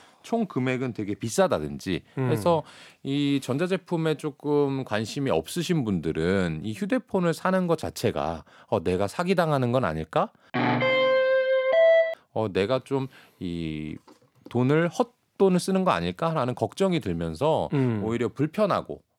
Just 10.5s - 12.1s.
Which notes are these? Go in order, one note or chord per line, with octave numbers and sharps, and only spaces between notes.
B2 D3
C5
E5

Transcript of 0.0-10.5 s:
총 금액은 되게 비싸다든지 음. 해서 이 전자제품에 조금 관심이 없으신 분들은 이 휴대폰을 사는 것 자체가 어, 내가 사기당하는 건 아닐까?